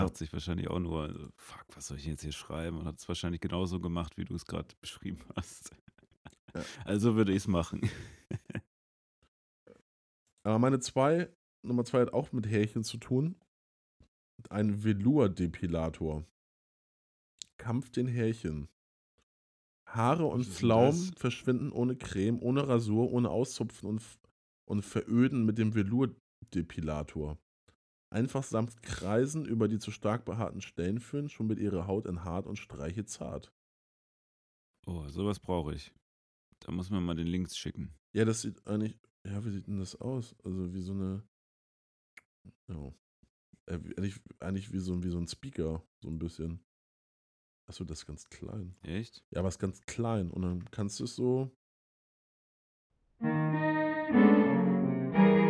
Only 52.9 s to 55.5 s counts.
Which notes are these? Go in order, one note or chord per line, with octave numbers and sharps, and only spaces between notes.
D#3 A#3
D#4
G#3 A3 B3 C#4 D4 A4
C#3 F#3 A#3
C3
E3 G3 G#4 A#4